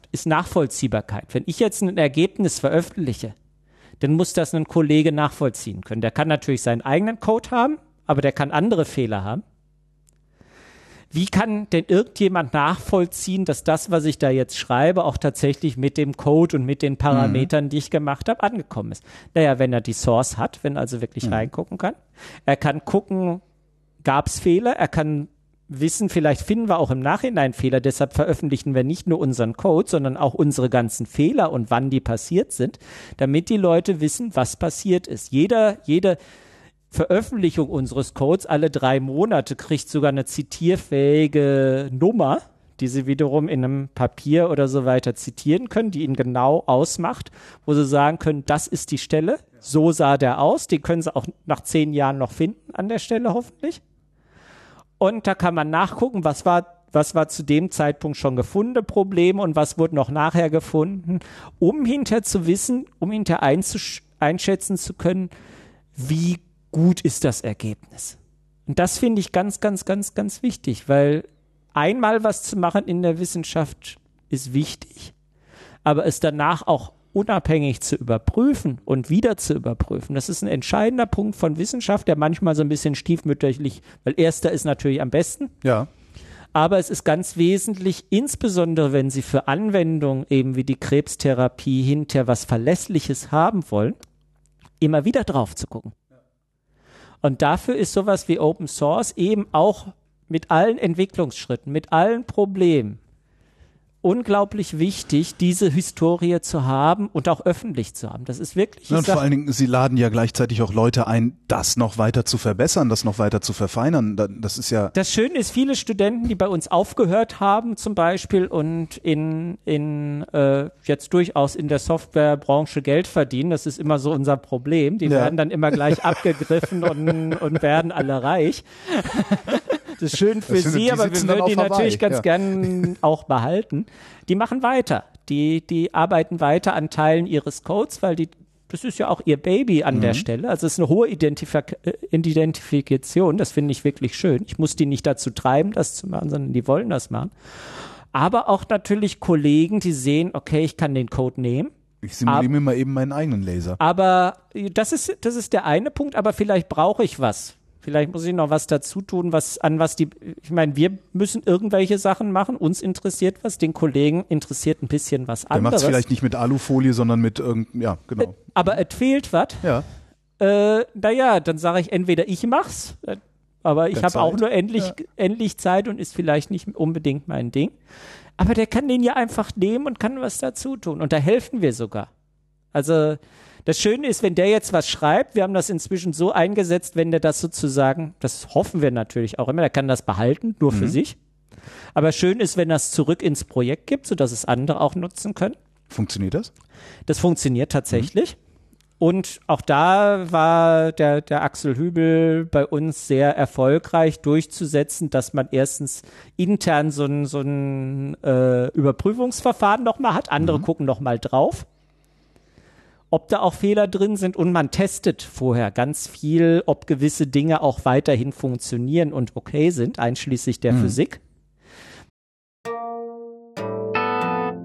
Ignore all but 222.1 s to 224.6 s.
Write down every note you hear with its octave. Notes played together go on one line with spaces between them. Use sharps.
A#3
A2 G3
B3 A4
F2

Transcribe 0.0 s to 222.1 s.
ist Nachvollziehbarkeit. Wenn ich jetzt ein Ergebnis veröffentliche, dann muss das ein Kollege nachvollziehen können. Der kann natürlich seinen eigenen Code haben, aber der kann andere Fehler haben. Wie kann denn irgendjemand nachvollziehen, dass das, was ich da jetzt schreibe, auch tatsächlich mit dem Code und mit den Parametern, die ich gemacht habe, angekommen ist? Naja, wenn er die Source hat, wenn er also wirklich reingucken kann. Er kann gucken, gab es Fehler? Er kann wissen, vielleicht finden wir auch im Nachhinein Fehler, deshalb veröffentlichen wir nicht nur unseren Code, sondern auch unsere ganzen Fehler und wann die passiert sind, damit die Leute wissen, was passiert ist. Jeder, jede Veröffentlichung unseres Codes alle drei Monate kriegt sogar eine zitierfähige Nummer, die sie wiederum in einem Papier oder so weiter zitieren können, die ihnen genau ausmacht, wo sie sagen können, das ist die Stelle, so sah der aus, die können sie auch nach zehn Jahren noch finden an der Stelle hoffentlich. Und da kann man nachgucken, was war, was war zu dem Zeitpunkt schon gefundene Probleme und was wurde noch nachher gefunden, um hinter zu wissen, um hinter einschätzen zu können, wie gut ist das Ergebnis. Und das finde ich ganz, ganz, ganz, ganz wichtig, weil einmal was zu machen in der Wissenschaft ist wichtig, aber es danach auch unabhängig zu überprüfen und wieder zu überprüfen. Das ist ein entscheidender Punkt von Wissenschaft, der manchmal so ein bisschen stiefmütterlich, weil erster ist natürlich am besten, Ja. aber es ist ganz wesentlich, insbesondere wenn Sie für Anwendungen eben wie die Krebstherapie hinter was Verlässliches haben wollen, immer wieder drauf zu gucken. Und dafür ist sowas wie Open Source eben auch mit allen Entwicklungsschritten, mit allen Problemen unglaublich wichtig, diese Historie zu haben und auch öffentlich zu haben. Das ist wirklich. Ja, und vor allen Dingen, Sie laden ja gleichzeitig auch Leute ein, das noch weiter zu verbessern, das noch weiter zu verfeinern. Das ist ja. Das Schöne ist, viele Studenten, die bei uns aufgehört haben, zum Beispiel und in in äh, jetzt durchaus in der Softwarebranche Geld verdienen. Das ist immer so unser Problem. Die ja. werden dann immer gleich abgegriffen und und werden alle reich. Das ist schön für das sie, aber wir würden die natürlich ganz ja. gern auch behalten. Die machen weiter. Die, die arbeiten weiter an Teilen ihres Codes, weil die, das ist ja auch ihr Baby an mhm. der Stelle. Also es ist eine hohe Identifik äh, Identifikation. Das finde ich wirklich schön. Ich muss die nicht dazu treiben, das zu machen, sondern die wollen das machen. Aber auch natürlich Kollegen, die sehen, okay, ich kann den Code nehmen. Ich simuliere mir mal eben meinen eigenen Laser. Aber das ist, das ist der eine Punkt, aber vielleicht brauche ich was Vielleicht muss ich noch was dazu tun, was an was die, ich meine, wir müssen irgendwelche Sachen machen, uns interessiert was, den Kollegen interessiert ein bisschen was anderes. Der macht es vielleicht nicht mit Alufolie, sondern mit irgendeinem, ja, genau. Äh, aber es fehlt was. Ja. Äh, naja, dann sage ich entweder ich mach's, äh, aber ich habe auch nur endlich, ja. endlich Zeit und ist vielleicht nicht unbedingt mein Ding. Aber der kann den ja einfach nehmen und kann was dazu tun. Und da helfen wir sogar. Also das Schöne ist, wenn der jetzt was schreibt, wir haben das inzwischen so eingesetzt, wenn der das sozusagen, das hoffen wir natürlich auch immer, der kann das behalten, nur für mhm. sich. Aber schön ist, wenn das zurück ins Projekt gibt, sodass es andere auch nutzen können. Funktioniert das? Das funktioniert tatsächlich. Mhm. Und auch da war der, der Axel Hübel bei uns sehr erfolgreich durchzusetzen, dass man erstens intern so ein, so ein äh, Überprüfungsverfahren nochmal hat, andere mhm. gucken nochmal drauf ob da auch Fehler drin sind und man testet vorher ganz viel, ob gewisse Dinge auch weiterhin funktionieren und okay sind, einschließlich der mhm. Physik.